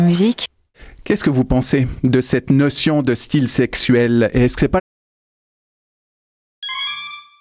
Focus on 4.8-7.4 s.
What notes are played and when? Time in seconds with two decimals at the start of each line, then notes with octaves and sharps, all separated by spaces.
6.63 G#6
6.69 C6
6.75 C#6
6.81 G#6
6.87 D6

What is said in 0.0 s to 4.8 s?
musique. Qu'est-ce que vous pensez de cette notion de style sexuel? Est-ce que c'est pas